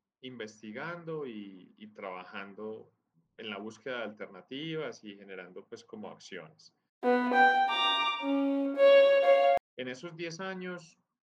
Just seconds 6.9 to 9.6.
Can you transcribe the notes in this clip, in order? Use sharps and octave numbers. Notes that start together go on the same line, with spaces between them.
B3
G5
A#5 D6
C#4
C#5
C#5 F5